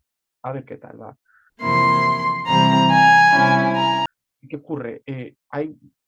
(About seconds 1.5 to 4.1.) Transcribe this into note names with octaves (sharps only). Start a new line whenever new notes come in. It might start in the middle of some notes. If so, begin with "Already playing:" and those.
F2 C3 E3 A#3 E4 C6
C3 E3 G3 C4 E4 A#5
G#5
C3 G3 C#4 E4
A#5